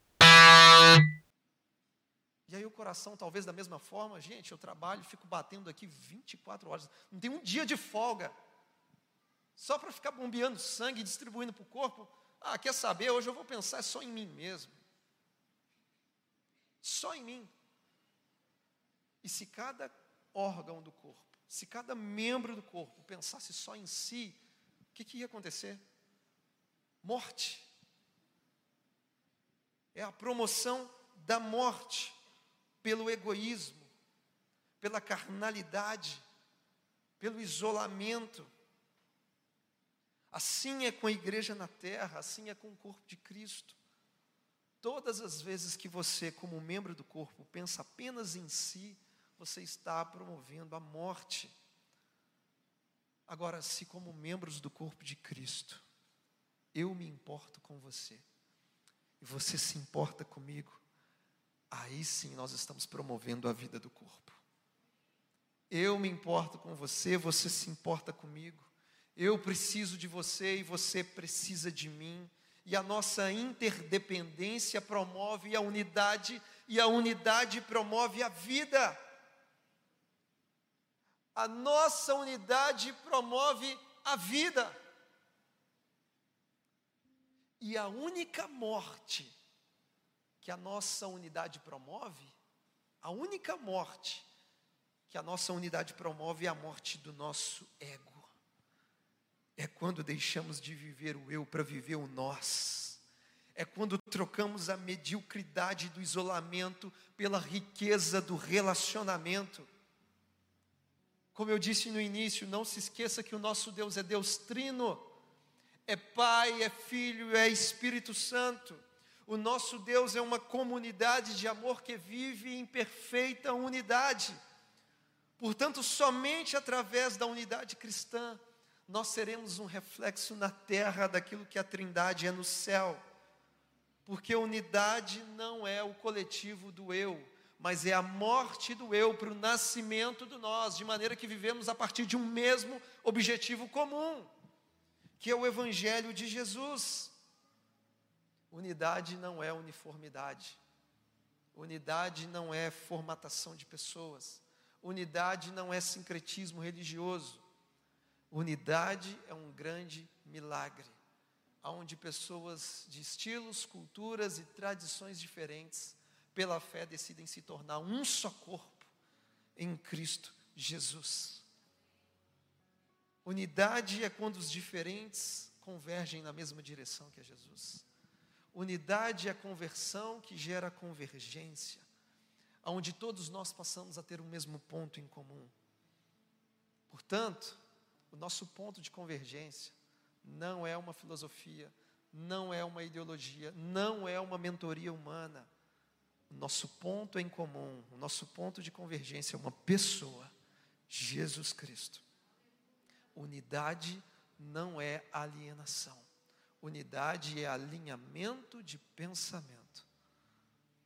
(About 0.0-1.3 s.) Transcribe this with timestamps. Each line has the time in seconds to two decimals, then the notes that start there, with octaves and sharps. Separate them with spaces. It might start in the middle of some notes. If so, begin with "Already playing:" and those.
0.22 E3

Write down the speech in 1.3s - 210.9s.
E aí o coração, talvez da mesma forma, gente, eu trabalho, fico batendo aqui 24 horas, não tem um dia de folga, só para ficar bombeando sangue e distribuindo para o corpo. Ah, quer saber? Hoje eu vou pensar só em mim mesmo. Só em mim. E se cada órgão do corpo, se cada membro do corpo pensasse só em si, o que, que ia acontecer? Morte. É a promoção da morte pelo egoísmo, pela carnalidade, pelo isolamento. Assim é com a igreja na terra, assim é com o corpo de Cristo. Todas as vezes que você, como membro do corpo, pensa apenas em si, você está promovendo a morte. Agora, se como membros do corpo de Cristo, eu me importo com você, e você se importa comigo, aí sim nós estamos promovendo a vida do corpo. Eu me importo com você, você se importa comigo. Eu preciso de você e você precisa de mim. E a nossa interdependência promove a unidade, e a unidade promove a vida. A nossa unidade promove a vida. E a única morte que a nossa unidade promove, a única morte que a nossa unidade promove é a morte do nosso ego. É quando deixamos de viver o eu para viver o nós. É quando trocamos a mediocridade do isolamento pela riqueza do relacionamento. Como eu disse no início, não se esqueça que o nosso Deus é Deus trino, é Pai, é Filho, é Espírito Santo. O nosso Deus é uma comunidade de amor que vive em perfeita unidade. Portanto, somente através da unidade cristã, nós seremos um reflexo na terra daquilo que a Trindade é no céu. Porque unidade não é o coletivo do eu, mas é a morte do eu para o nascimento do nós, de maneira que vivemos a partir de um mesmo objetivo comum, que é o Evangelho de Jesus. Unidade não é uniformidade, Unidade não é formatação de pessoas. Unidade não é sincretismo religioso. Unidade é um grande milagre, onde pessoas de estilos, culturas e tradições diferentes, pela fé, decidem se tornar um só corpo em Cristo Jesus. Unidade é quando os diferentes convergem na mesma direção que é Jesus. Unidade é a conversão que gera convergência, onde todos nós passamos a ter o mesmo ponto em comum. Portanto, o nosso ponto de convergência não é uma filosofia, não é uma ideologia, não é uma mentoria humana. Nosso ponto em comum, o nosso ponto de convergência é uma pessoa, Jesus Cristo. Unidade não é alienação. Unidade é alinhamento de pensamento.